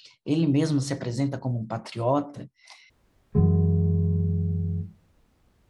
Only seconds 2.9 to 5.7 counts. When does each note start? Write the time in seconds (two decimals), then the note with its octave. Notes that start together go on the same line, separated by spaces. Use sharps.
3.35 F#2 E3 F#3 G#3